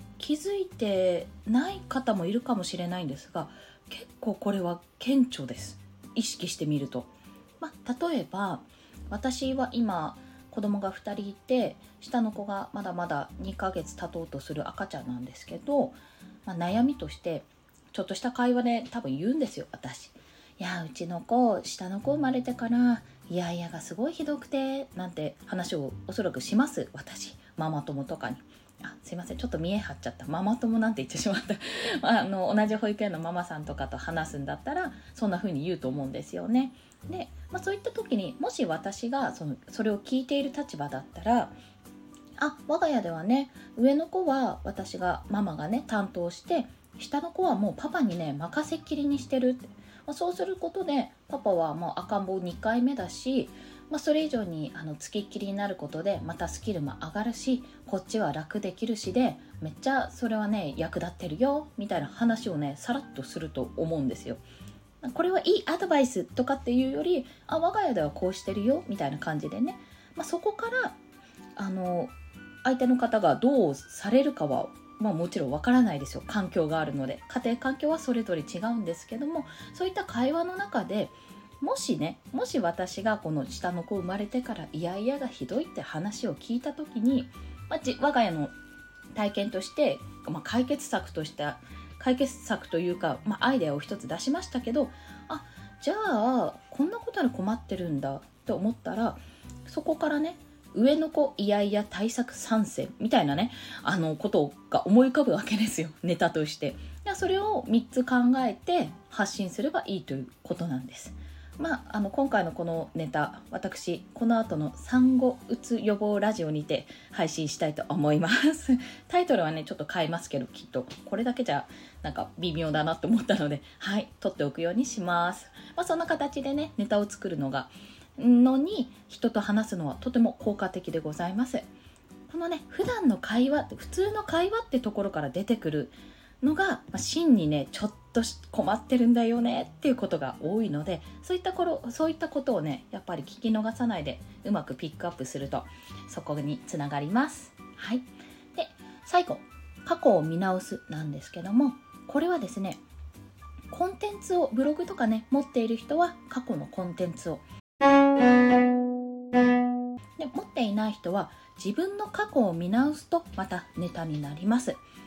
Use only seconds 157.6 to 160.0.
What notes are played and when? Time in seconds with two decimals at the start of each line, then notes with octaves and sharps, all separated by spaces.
157.81 C#4
158.18 B3
159.33 B3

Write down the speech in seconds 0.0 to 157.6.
気づいてない方もいるかもしれないんですが結構これは顕著です意識してみると。まあ、例えば私は今 子供が2人いて下の子がまだまだ2ヶ月経とうとする赤ちゃんなんですけど、まあ、悩みとしてちょっとした会話で多分言うんですよ私。いやうちの子下の子生まれてからいやいやがすごいひどくてなんて話をおそらくします私ママ友とかに。あすいません。ちょっと見え張っちゃった。ママ友なんて言ってしまった。あの同じ保育園のママさんとかと話すんだったらそんな風に言うと思うんですよね。で、まあ、そういった時にもし私がそのそれを聞いている立場だったらあ我が家ではね上の子は私がママがね担当して下の子はもうパパにね任せっきりにしてるって、まあ、そうすることでパパはもう赤ん坊2回目だし まあ、それ以上にあのつきっきりになることでまたスキルも上がるしこっちは楽できるしでめっちゃそれはね役立ってるよみたいな話をねさらっとすると思うんですよ。これはいいアドバイスとかっていうよりあ我が家ではこうしてるよみたいな感じでね、まあ、そこからあの相手の方がどうされるかはまあもちろんわからないですよ。環境があるので。家庭環境はそれぞれ違うんですけどもそういった会話の中でもしねもし私がこの下の子生まれてからイヤイヤがひどいって話を聞いた時に、まあ、我が家の体験として、まあ、解決策として解決策というか、まあ、アイデアを一つ出しましたけどあじゃあこんなことに困ってるんだと思ったらそこからね上の子いやいや対策参戦みたいなねあのことが思い浮かぶわけですよ。ネタとして。それを3つ考 えて発信すればいいということなんです。まあ、あの今回のこのネタ私この後の産後うつ予防ラジオにて配信したいと思います。タイトルはねちょっと変えますけどきっと。これだけじゃなんか微妙だなと思ったのではい撮っておくようにします、まあ、そんな形でねネタを作るのがのに人と話すのはとても効果的でございます。このね普段の会話普通の会話ってところから出てくるのが、まあ、真にねちょっと困ってるんだよねっていうことが多いのでそういった頃そういったことをねやっぱり聞き逃さないでうまくピックアップするとそこにつながります。はい。で最後過去を見直すなんですけどもこれはですねコンテンツをブログとかね持っている人は過去のコンテンツを